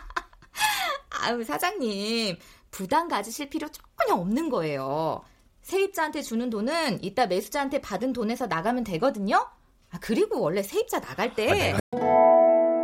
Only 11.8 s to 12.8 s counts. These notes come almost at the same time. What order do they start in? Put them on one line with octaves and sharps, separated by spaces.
B3 E4 A4